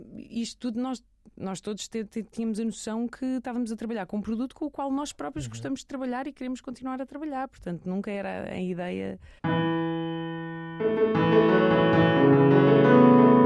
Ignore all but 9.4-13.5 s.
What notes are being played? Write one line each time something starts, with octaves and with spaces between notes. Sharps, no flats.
E3
A3
A3
E3
A3
F#3
E3
E3
C#3
E3
F#3
A3
B3
A3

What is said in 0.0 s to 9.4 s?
isto tudo nós nós todos tínhamos a noção que estávamos a trabalhar com um produto com o qual nós próprios uhum. gostamos de trabalhar e queremos continuar a trabalhar. Portanto, nunca era a ideia